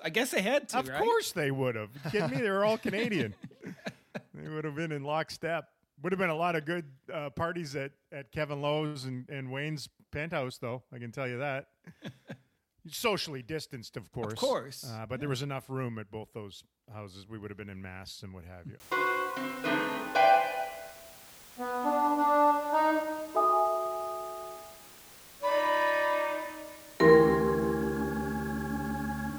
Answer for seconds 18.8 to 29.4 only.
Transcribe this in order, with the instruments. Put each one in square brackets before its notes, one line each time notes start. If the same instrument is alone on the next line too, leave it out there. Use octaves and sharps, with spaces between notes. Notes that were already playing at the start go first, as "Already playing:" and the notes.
[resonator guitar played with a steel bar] F#4 B4 C5
C4
G3 A3 C4 D#4 G#4 B4
B4 C5 D5 E5 G5 G#5
[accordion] B3
D4
D4
D#4
[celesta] F#4 A4 E5 G#5 D#6
[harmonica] D#4 D5 [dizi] B5
[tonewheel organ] D2 C#4 [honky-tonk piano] E3 C6 [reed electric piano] G4 [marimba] A#4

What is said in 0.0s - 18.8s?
I guess they had to. Of right? course they would have. You kidding me? They were all Canadian. they would have been in lockstep. Would have been a lot of good uh, parties at, at Kevin Lowe's and, and Wayne's penthouse, though. I can tell you that. Socially distanced, of course. Of course. Uh, but there was enough room at both those houses. We would have been in masks and what have you.